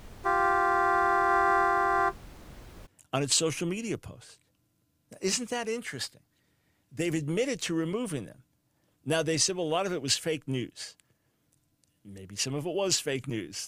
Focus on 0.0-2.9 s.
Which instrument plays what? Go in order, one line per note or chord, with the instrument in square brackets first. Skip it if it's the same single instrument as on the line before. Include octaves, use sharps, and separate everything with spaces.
[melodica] F4 G4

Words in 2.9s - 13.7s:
on its social media post. Isn't that interesting? They've admitted to removing them. Now, they said, well, a lot of it was fake news. Maybe some of it was fake news.